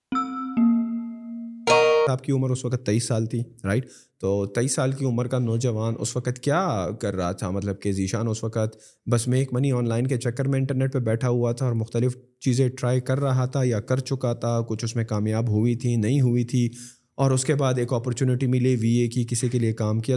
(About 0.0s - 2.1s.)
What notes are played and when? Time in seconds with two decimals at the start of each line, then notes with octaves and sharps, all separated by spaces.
0.12 C4 E6
0.57 A#3
1.67 A#4 D#5 F#5 A#5 C#6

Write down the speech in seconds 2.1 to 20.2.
آپ کی عمر اس وقت تیئیس سال تھی رائٹ تو تیئیس سال کی عمر کا نوجوان اس وقت کیا کر رہا تھا؟ مطلب کہ ذیشان اس وقت بس میں ایک منی آن لائن کے چکر میں انٹرنیٹ پہ بیٹھا ہوا تھا اور مختلف چیزیں ٹرائی کر رہا تھا یا کر چکا تھا، کچھ اس میں کامیاب ہوئی تھی، نہیں ہوئی تھی اور اس کے بعد ایک اپرچونیٹی ملی وی اے کی کسی کے لیے کام کیا،